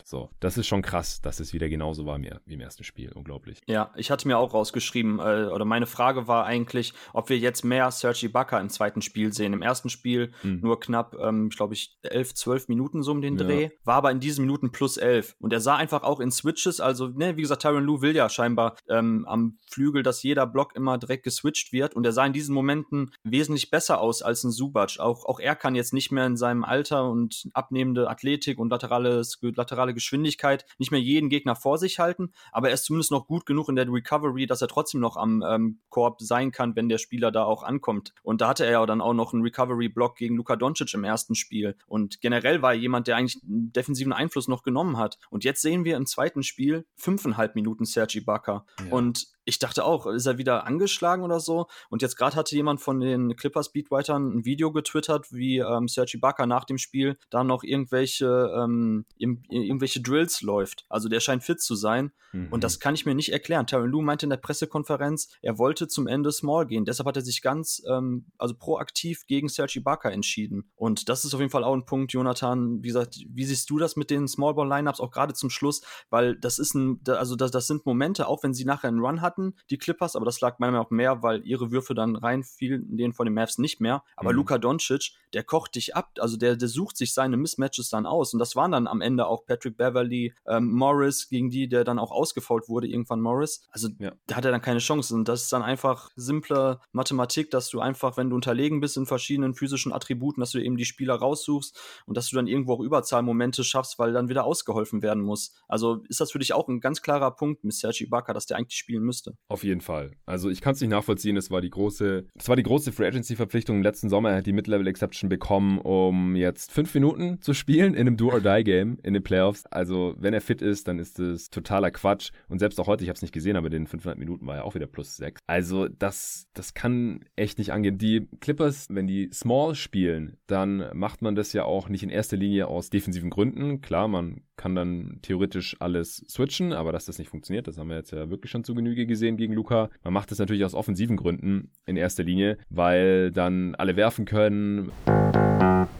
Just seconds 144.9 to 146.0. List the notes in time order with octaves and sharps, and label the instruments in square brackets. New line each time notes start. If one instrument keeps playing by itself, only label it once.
[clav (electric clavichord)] G#1
G#1
F#2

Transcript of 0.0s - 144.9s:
So, das ist schon krass, dass es wieder genauso war mir, wie im ersten Spiel. Unglaublich. Ja, ich hatte mir auch rausgeschrieben, äh, oder meine Frage war eigentlich, ob wir jetzt mehr Sergi Ibaka im zweiten Spiel sehen. Im ersten Spiel mhm. nur knapp, ähm, glaube ich, elf, zwölf Minuten so um den Dreh, ja. war aber in diesen Minuten plus elf. Und er sah einfach auch in Switches, also, ne, wie gesagt, Tyron Lou will ja scheinbar ähm, am Flügel, dass jeder Block immer direkt geswitcht wird. Und er sah in diesen Momenten wesentlich besser aus als ein Subac. Auch, auch er kann jetzt nicht mehr in seinem Alter und abnehmende Athletik und laterales, laterale Geschwindigkeit nicht mehr jeden Gegner vor sich halten, aber er ist zumindest noch gut genug in der Recovery, dass er trotzdem noch am ähm, Korb sein kann, wenn der Spieler da auch ankommt. Und da hatte er ja dann auch noch einen Recovery-Block gegen Luka Doncic im ersten Spiel. Und generell war er jemand, der eigentlich einen defensiven Einfluss noch genommen hat. Und jetzt sehen wir im zweiten Spiel fünfeinhalb Minuten Sergi Bakker. Ja. Und ich dachte auch, ist er wieder angeschlagen oder so? Und jetzt gerade hatte jemand von den Clippers Beatwritern ein Video getwittert, wie ähm, Sergi Bakker nach dem Spiel da noch irgendwelche ähm, irgendwelche Drills läuft. Also der scheint fit zu sein. Mhm. Und das kann ich mir nicht erklären. Tyron Lue meinte in der Pressekonferenz, er wollte zum Ende Small gehen. Deshalb hat er sich ganz, ähm, also proaktiv gegen Sergi Bakker entschieden. Und das ist auf jeden Fall auch ein Punkt, Jonathan. Wie gesagt, wie siehst du das mit den Small Ball Lineups auch gerade zum Schluss? Weil das ist ein, also das, das sind Momente, auch wenn sie nachher einen Run hat, hatten, die Clippers, aber das lag meiner Meinung nach mehr, weil ihre Würfe dann reinfielen, denen von den Mavs nicht mehr. Aber mhm. Luka Doncic, der kocht dich ab, also der, der sucht sich seine Mismatches dann aus. Und das waren dann am Ende auch Patrick Beverly, ähm, Morris, gegen die der dann auch ausgefault wurde, irgendwann Morris. Also ja. da hat er dann keine Chance. Und das ist dann einfach simple Mathematik, dass du einfach, wenn du unterlegen bist in verschiedenen physischen Attributen, dass du eben die Spieler raussuchst und dass du dann irgendwo auch Überzahlmomente schaffst, weil dann wieder ausgeholfen werden muss. Also ist das für dich auch ein ganz klarer Punkt mit Sergi Ibaka, dass der eigentlich spielen müsste? Auf jeden Fall. Also ich kann es nicht nachvollziehen. Es war die große, es war die große Free Agency Verpflichtung im letzten Sommer. Er hat die Mid-Level Exception bekommen, um jetzt fünf Minuten zu spielen in einem Do or Die Game in den Playoffs. Also wenn er fit ist, dann ist es totaler Quatsch. Und selbst auch heute, ich habe es nicht gesehen, aber in den 500 Minuten war er auch wieder plus sechs. Also das, das kann echt nicht angehen. Die Clippers, wenn die Small spielen, dann macht man das ja auch nicht in erster Linie aus defensiven Gründen. Klar, man kann dann theoretisch alles switchen, aber dass das nicht funktioniert, das haben wir jetzt ja wirklich schon zu Genüge gesehen gegen Luca. Man macht das natürlich aus offensiven Gründen in erster Linie, weil dann alle werfen können,